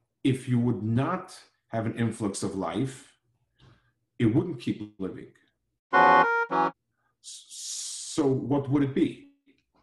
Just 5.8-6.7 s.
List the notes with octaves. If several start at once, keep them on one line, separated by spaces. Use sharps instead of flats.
E2 F3 C#4 F#4 B4 C6
A#4
E3 F#3 C#4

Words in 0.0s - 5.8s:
if you would not have an influx of life, it wouldn't keep living.